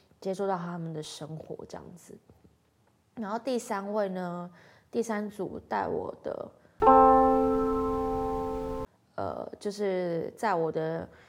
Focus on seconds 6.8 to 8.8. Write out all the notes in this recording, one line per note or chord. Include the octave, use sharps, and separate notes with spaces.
C4 A4